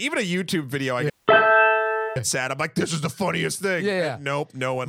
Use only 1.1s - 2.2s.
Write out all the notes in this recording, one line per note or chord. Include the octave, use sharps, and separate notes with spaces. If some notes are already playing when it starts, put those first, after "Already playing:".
A4 E5 A5 G6